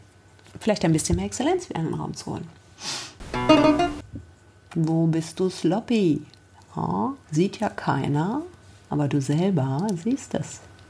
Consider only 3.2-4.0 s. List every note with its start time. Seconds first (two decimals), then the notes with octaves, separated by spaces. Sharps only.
3.34 B2
3.49 D#4
3.57 D4
3.64 D#4
3.79 F4